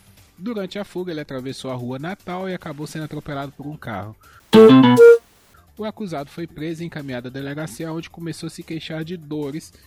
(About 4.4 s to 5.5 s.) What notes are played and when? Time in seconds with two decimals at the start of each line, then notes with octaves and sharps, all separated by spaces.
4.54 A2 A3 A4
4.69 C3 C4
4.83 B2 B3
4.98 A#4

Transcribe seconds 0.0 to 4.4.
Durante a fuga, ele atravessou a rua Natal e acabou sendo atropelado por um carro.